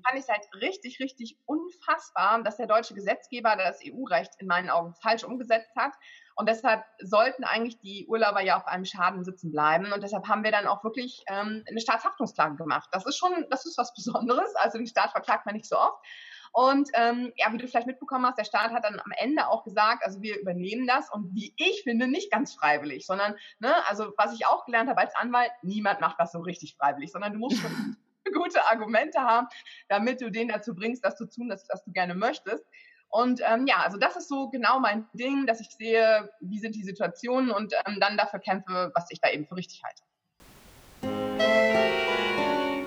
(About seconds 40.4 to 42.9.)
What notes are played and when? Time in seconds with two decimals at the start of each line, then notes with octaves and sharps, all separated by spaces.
41.03 G#2 C4
41.40 A3 C5 E5
41.74 F#4 G4 A#4
42.07 A#2 G#3 B4 G#5
42.38 C#4 D4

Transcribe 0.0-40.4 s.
Fand ich halt richtig richtig unfassbar, dass der deutsche Gesetzgeber das EU-Recht in meinen Augen falsch umgesetzt hat. Und deshalb sollten eigentlich die Urlauber ja auf einem Schaden sitzen bleiben. Und deshalb haben wir dann auch wirklich ähm, eine Staatshaftungsklage gemacht. Das ist schon, das ist was Besonderes. Also den Staat verklagt man nicht so oft. Und ähm, ja, wie du vielleicht mitbekommen hast, der Staat hat dann am Ende auch gesagt, also wir übernehmen das und wie ich finde, nicht ganz freiwillig, sondern, ne, also was ich auch gelernt habe als Anwalt, niemand macht das so richtig freiwillig, sondern du musst schon gute Argumente haben, damit du den dazu bringst, das zu tun, das, was du gerne möchtest. Und ähm, ja, also das ist so genau mein Ding, dass ich sehe, wie sind die Situationen und ähm, dann dafür kämpfe, was ich da eben für richtig halte.